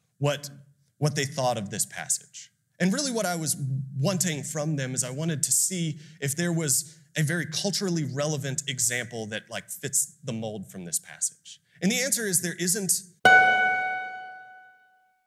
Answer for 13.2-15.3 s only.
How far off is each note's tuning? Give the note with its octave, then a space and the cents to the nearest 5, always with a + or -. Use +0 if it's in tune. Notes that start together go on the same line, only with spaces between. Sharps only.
F#5 +15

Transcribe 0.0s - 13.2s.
what, what they thought of this passage. And really, what I was wanting from them is I wanted to see if there was a very culturally relevant example that like fits the mold from this passage. And the answer is there isn't